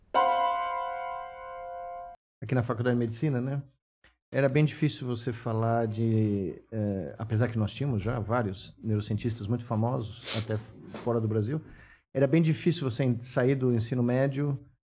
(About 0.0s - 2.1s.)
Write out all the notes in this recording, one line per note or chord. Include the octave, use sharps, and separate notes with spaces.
C5 F5 F#5 B5 C6